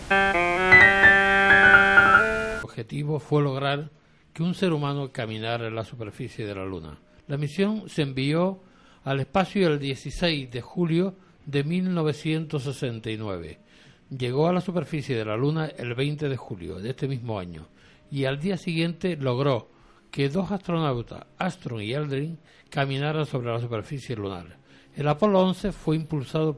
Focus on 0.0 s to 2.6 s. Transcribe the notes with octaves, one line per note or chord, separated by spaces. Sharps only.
G3
F3
F#3
B6
G3 A#6
A6
G#6
F#6
F6
F6
E6
F6
A3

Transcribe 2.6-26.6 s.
objetivo fue lograr que un ser humano caminara en la superficie de la Luna. La misión se envió al espacio el 16 de julio de 1969. Llegó a la superficie de la Luna el 20 de julio de este mismo año y al día siguiente logró que dos astronautas, Armstrong y Aldrin, caminaran sobre la superficie lunar. El Apolo 11 fue impulsado